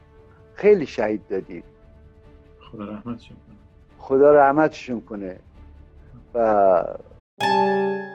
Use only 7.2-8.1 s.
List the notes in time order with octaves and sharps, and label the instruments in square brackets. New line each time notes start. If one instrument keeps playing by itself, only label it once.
[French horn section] C#3 G3 [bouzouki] G#5 A5